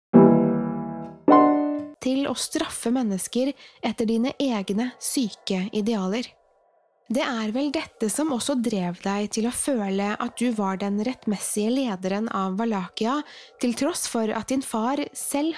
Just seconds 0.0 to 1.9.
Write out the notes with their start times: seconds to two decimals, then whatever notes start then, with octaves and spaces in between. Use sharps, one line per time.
0.13 D#2 E3 G3
1.28 D4 D#5 F#5 C6